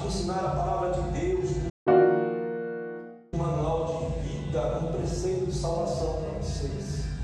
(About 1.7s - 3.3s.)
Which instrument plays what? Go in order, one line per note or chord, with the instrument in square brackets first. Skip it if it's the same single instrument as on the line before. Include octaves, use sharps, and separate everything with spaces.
[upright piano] D#3 F3 A#3 F4 F#4 D5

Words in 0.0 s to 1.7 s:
de ensinar a palavra de Deus com